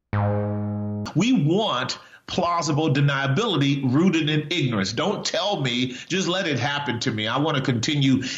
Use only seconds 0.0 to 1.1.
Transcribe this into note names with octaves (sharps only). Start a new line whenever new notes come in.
G#2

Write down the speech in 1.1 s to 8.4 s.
We want plausible deniability rooted in ignorance. Don't tell me, just let it happen to me. I want to continue